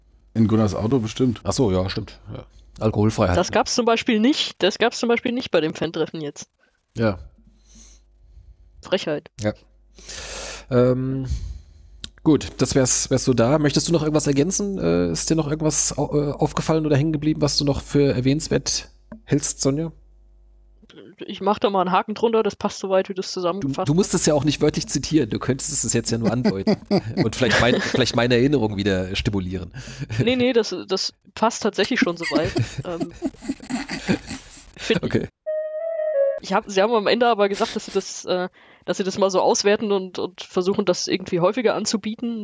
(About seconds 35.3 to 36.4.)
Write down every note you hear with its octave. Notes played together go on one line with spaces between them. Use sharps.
D#5
D#5
E5
D#5
C#5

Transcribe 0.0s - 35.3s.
In Gunnars Auto bestimmt. Ach so, ja, stimmt. Ja. Alkoholfrei halt. Das gab's zum Beispiel nicht. Das gab's zum Beispiel nicht bei dem Fan-Treffen jetzt. Ja. Frechheit. Ähm, gut, das wär's, wär's so da. Möchtest du noch irgendwas ergänzen? Äh, ist dir noch irgendwas au äh, aufgefallen oder hängen geblieben, was du noch für erwähnenswert hältst, Sonja? Ich mache da mal einen Haken drunter, das passt soweit, wie du es Du, zusammengefasst du musst es ja auch nicht wörtlich zitieren, du könntest es jetzt ja nur andeuten und vielleicht, mein, vielleicht meine Erinnerung wieder stimulieren. Nee, nee, das, das passt tatsächlich schon soweit. ähm, find, Okay.